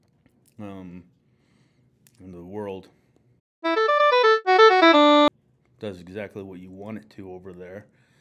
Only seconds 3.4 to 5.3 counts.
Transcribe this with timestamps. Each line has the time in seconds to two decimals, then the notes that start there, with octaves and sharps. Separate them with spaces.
3.64 E4
3.76 A4
3.88 D5
4.00 D5
4.12 B4
4.24 A4
4.47 F#4
4.58 A4
4.70 F#4
4.82 E4
4.93 D4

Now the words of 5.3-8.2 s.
does exactly what you want it to over there.